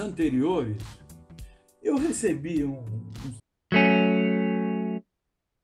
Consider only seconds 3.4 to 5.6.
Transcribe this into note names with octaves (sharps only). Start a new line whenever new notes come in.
F#3 A3 C#4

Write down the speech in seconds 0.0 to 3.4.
anteriores, eu recebi um, uns